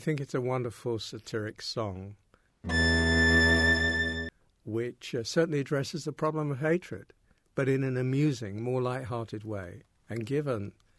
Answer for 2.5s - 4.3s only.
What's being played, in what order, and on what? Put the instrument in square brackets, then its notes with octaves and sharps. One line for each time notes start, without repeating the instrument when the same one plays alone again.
[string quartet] E2 A6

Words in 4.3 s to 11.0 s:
which uh, certainly addresses the problem of hatred but in an amusing, more light-hearted way. And given